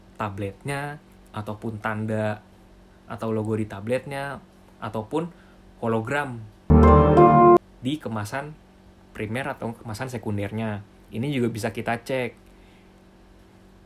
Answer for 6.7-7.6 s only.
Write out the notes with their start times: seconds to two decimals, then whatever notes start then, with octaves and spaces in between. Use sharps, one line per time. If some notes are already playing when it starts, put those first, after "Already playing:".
Already playing: D#2 D3 G3
6.83 C5 D5
7.17 F4